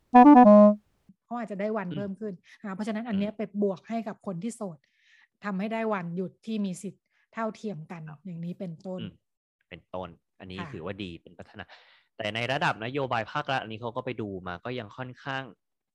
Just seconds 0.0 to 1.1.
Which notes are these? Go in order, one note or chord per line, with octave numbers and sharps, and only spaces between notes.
B3
D4
B3
G#3